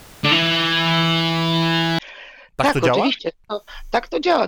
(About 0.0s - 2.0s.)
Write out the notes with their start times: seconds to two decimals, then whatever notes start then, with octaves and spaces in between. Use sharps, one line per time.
0.24 D3
0.31 E3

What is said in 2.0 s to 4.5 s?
Tak, to działa? oczywiście. To, tak to działa.